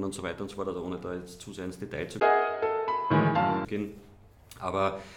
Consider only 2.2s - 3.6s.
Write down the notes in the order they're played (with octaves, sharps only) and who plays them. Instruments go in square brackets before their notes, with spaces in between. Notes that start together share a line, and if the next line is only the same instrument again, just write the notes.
[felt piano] G#4 A#4 D#5 E5 F#5 G#5
A4
B5
A2 D#3 E3 G#3
F#2 F5 A5